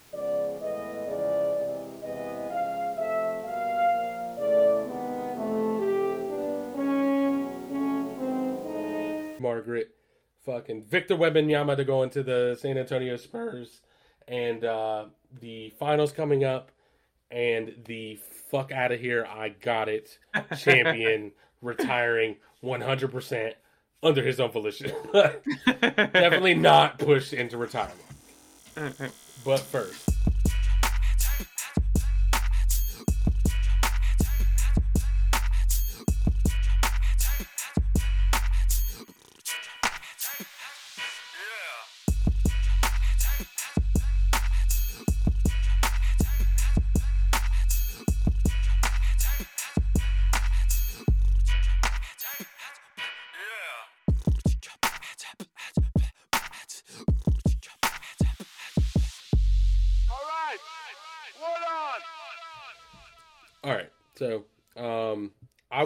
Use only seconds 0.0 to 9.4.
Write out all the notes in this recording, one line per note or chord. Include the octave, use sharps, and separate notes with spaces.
C#3 F3 G#3 B3 D5
A2 E3 G#3 B3 D#5
E2 C#3 F3 G#3 D5
C3 E3 G#3
E2 C3 E3 G#3 B3 D#5
C#3 F3 G#3 F5
C3 F3 A3 E5
B2 G3 A#3 F5
A#2 F3 A#3
E2 C#3 E3 A3 D5
C3 D#3 G#3 B3
F2 C3 E3 A3
F2 C3 E3 A3 G4
A#2 G3 B3 D4
G#2 D#3 G#3 C#4
E2 B2 F#3
F2 C#3 F#3 A3 C#4
F#2 D#3 G#3 B3 C4
A2 F3 G#3 D#4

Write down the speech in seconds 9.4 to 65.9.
Margaret, fucking Victor Wembanyama to go into the San Antonio Spurs, and uh, the finals coming up, and the fuck out of here, I got it champion retiring 100% under his own volition. Definitely not pushed into retirement. But first. I